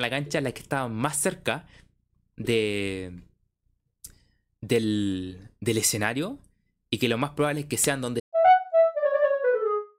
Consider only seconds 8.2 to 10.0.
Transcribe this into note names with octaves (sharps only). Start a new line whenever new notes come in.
E5
F#5
E5
D5
C#5
D5
C#5
C#5
B4
A4
G#4